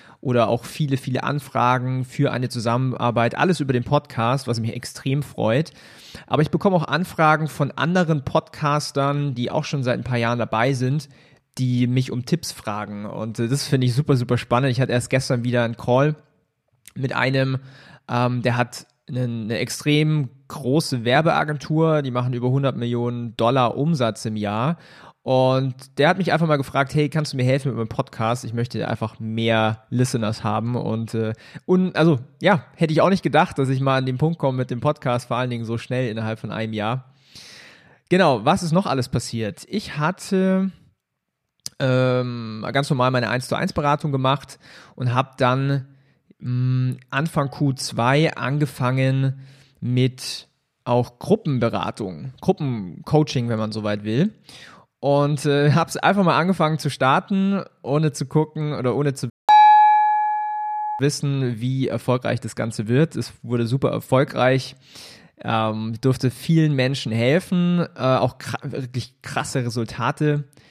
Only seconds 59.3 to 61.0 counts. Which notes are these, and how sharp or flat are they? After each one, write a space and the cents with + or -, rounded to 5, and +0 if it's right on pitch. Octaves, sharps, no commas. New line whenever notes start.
G#5 +35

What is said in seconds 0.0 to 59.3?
oder auch viele, viele Anfragen für eine Zusammenarbeit. Alles über den Podcast, was mich extrem freut. Aber ich bekomme auch Anfragen von anderen Podcastern, die auch schon seit ein paar Jahren dabei sind, die mich um Tipps fragen. Und äh, das finde ich super, super spannend. Ich hatte erst gestern wieder einen Call mit einem ähm, der hat eine, eine extrem große Werbeagentur, die machen über 100 Millionen Dollar Umsatz im Jahr. Und der hat mich einfach mal gefragt, hey, kannst du mir helfen mit meinem Podcast? Ich möchte einfach mehr Listeners haben. Und, äh, und also ja, hätte ich auch nicht gedacht, dass ich mal an den Punkt komme mit dem Podcast, vor allen Dingen so schnell innerhalb von einem Jahr. Genau, was ist noch alles passiert? Ich hatte ähm, ganz normal meine 1 zu 1 Beratung gemacht und habe dann Anfang Q2 angefangen mit auch Gruppenberatung, Gruppencoaching, wenn man soweit will. Und äh, habe es einfach mal angefangen zu starten, ohne zu gucken oder ohne zu